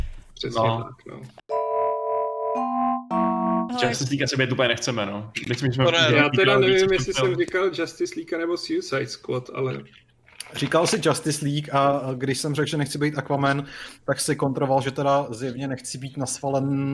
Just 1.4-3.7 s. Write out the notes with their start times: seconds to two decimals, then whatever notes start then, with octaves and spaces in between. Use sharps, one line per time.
1.49 A4 D5 E5 F5 B5
2.55 B3 F5 G5 C6
3.11 F#3 A#3 E4 E5 A#5 C#6